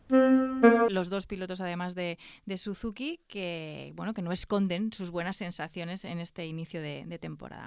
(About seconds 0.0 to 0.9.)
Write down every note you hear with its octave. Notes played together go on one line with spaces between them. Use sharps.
C4
A#3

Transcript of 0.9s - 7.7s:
Los dos pilotos, además de, Suzuki, que, bueno, que no esconden sus buenas sensaciones en este inicio de temporada.